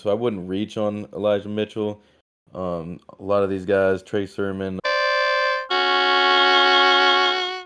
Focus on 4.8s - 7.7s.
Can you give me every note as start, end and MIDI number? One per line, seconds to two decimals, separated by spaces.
4.85 5.64 72
4.85 5.60 74
5.71 7.45 61
5.71 7.61 66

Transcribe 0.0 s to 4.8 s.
So I wouldn't reach on Elijah Mitchell. Um, a lot of these guys, Trey Sermon,